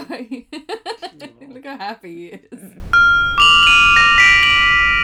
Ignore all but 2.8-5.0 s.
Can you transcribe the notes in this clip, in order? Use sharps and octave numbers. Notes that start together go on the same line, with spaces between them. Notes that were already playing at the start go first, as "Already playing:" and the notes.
F6
D6 F7 F#7
D#7 F#7
A#6
B6 D7
D7 F#7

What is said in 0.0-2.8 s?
Guy. Look how happy he is.